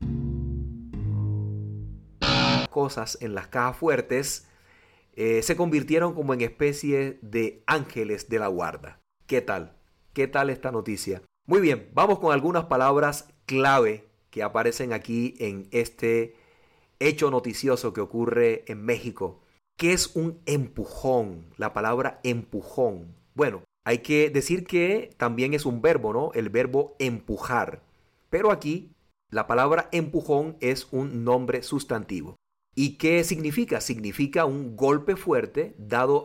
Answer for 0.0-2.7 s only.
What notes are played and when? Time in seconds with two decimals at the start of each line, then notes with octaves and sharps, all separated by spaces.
0.01 C#2 A#2
0.93 G#1
2.22 B1 C#3